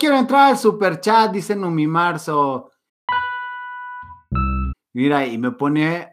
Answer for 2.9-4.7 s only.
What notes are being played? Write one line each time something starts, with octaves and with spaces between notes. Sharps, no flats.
B5 F#6
C2 E6